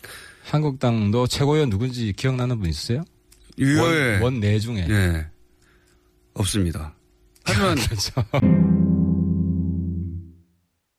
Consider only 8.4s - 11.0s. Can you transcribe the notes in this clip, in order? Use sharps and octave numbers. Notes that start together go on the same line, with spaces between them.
F2 E3 G3 C4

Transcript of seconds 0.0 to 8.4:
한국당도 최고위원 누군지 기억나는 분 있으세요? 원, 원내 중에. 예. 없습니다. 하지만 그렇죠.